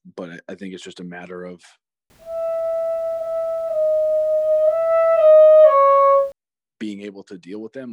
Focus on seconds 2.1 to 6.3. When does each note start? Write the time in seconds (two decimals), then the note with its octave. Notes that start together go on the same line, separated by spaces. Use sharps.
2.22 E5
3.20 E5
3.69 D#5
4.66 E5
5.17 D#5
5.65 C#5